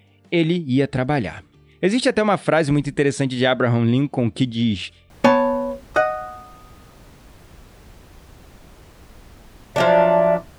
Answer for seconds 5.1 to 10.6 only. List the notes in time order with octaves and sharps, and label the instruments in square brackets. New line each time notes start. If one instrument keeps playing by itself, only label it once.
[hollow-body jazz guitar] B3 C#5 G#5 A5
D#5 F#5
[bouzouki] F3 F#3 D4 [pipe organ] D5 E5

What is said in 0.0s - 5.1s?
ele ia trabalhar. Existe até uma frase muito interessante de Abraham Lincoln que diz,